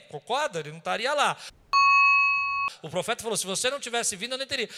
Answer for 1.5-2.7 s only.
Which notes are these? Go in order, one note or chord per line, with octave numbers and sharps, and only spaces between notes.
C#6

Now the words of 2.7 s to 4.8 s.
O profeta falou: se você não tivesse vindo, eu nem teria.